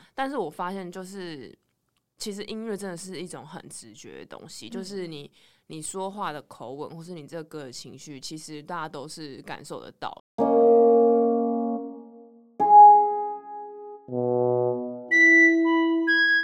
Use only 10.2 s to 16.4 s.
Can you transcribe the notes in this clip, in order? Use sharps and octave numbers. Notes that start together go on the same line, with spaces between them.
A#3 C#4 D#5
G#4
B2
E4 B6
B5
G#6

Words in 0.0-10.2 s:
但是我发现就是。其实音乐真的是一种很直觉的东西，就是你。你说话的口吻，或是你这个情绪，其实大家都是感受得到。